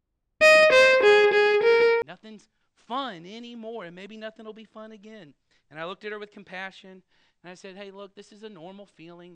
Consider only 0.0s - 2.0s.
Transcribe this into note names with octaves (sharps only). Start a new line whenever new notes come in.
D#5
C5
G#4
G#4
A#4